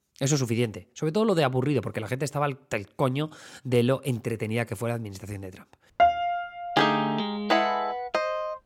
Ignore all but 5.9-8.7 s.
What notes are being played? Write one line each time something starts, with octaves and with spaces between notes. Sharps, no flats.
F5
D3 A3 D#4 G4 G#4
G#3
G#3 E4 A4 B4 F#5
C5 D#5